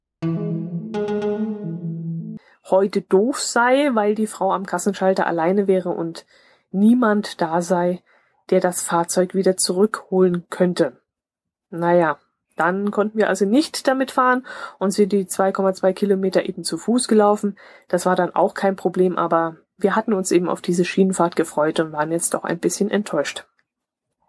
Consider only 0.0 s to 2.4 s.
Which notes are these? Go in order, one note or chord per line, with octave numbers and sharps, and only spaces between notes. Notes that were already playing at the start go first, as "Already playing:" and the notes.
E3
G#3
E3
F3
A3
G#3
G#3
G#3
A3
G#3
E3
F3
E3
A3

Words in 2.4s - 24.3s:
heute doof sei, weil die Frau am Kassenschalter alleine wäre und niemand da sei, der das Fahrzeug wieder zurückholen könnte. Naja, dann konnten wir also nicht damit fahren und sind die 2,2 Kilometer eben zu Fuß gelaufen. Das war dann auch kein Problem, aber wir hatten uns eben auf diese Schienenfahrt gefreut und waren jetzt doch ein bisschen enttäuscht.